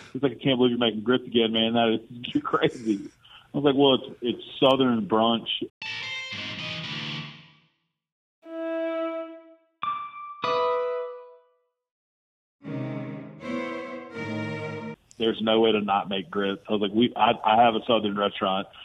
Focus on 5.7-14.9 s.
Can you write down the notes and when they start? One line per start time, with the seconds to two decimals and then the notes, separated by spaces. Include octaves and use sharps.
5.82 A#4 A5
6.03 C5
6.32 F2 G#2
6.59 E3 D#5
6.84 D2 E3
8.48 E4
9.83 D6
10.44 B4 E5 D6 D#6
12.64 C3 D#3 G#3 C#4
13.39 B3 E4 C5 C#5
14.13 A2 D#3 A#4